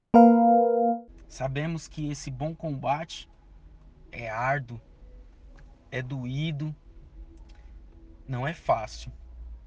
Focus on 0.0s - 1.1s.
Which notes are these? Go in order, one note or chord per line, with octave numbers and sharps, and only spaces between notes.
A#3 A#4 B4 F5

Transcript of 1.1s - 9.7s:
sabemos que esse bom combate é árduo, é doído, não é fácil